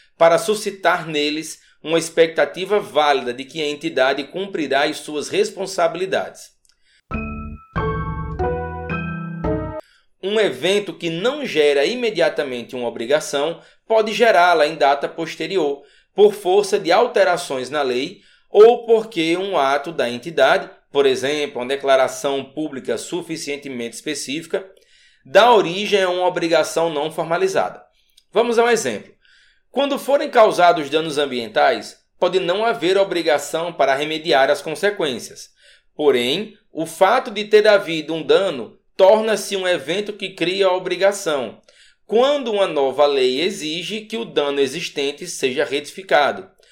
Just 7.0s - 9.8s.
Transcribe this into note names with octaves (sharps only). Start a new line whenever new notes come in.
F1 D2 A3 E6 D#7
D#1 C2 A2 D#3 E3 A4 C#6 G6
E2 F#4 B4
E3 G3 E6 G6 D#7
A#1 F#2 D3 D#4 A4